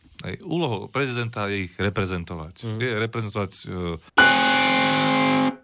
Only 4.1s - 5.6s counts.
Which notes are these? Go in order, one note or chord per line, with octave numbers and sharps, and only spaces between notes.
C4 G#4 F#6